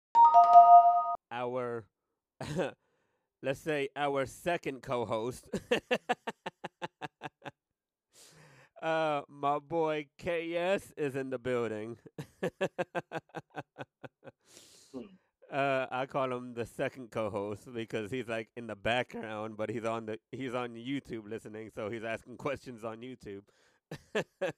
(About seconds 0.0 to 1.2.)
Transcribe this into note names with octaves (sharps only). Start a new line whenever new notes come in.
A#5
D#6
F5
D#6
F5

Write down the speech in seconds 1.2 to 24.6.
our let's say our second co-host uh my boy KS is in the building uh I call him the second co-host because he's like in the background but he's on the he's on YouTube listening so he's asking questions on YouTube